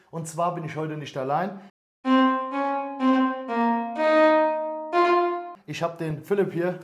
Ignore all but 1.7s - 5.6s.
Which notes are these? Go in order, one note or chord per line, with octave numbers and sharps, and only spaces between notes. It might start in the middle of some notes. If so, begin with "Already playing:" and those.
C4
C#4
C4
A#3
D#4
F4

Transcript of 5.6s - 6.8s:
Ich habe den Philipp hier.